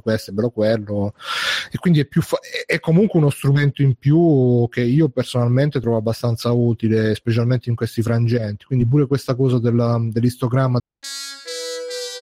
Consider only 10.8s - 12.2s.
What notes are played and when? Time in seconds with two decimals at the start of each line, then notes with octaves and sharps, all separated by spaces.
11.03 C#4
11.46 E4 B4
11.89 G4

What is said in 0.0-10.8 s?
questo, è bello quello. E quindi è, fa- è comunque uno strumento in più che io personalmente trovo abbastanza utile, specialmente in questi frangenti. Quindi pure questa cosa della, dell'istogramma